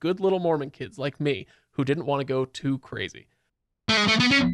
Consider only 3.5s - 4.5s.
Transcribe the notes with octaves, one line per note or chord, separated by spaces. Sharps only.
A3
G#3
A3
B3
C#4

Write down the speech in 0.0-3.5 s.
good little Mormon kids like me who didn't want to go too crazy.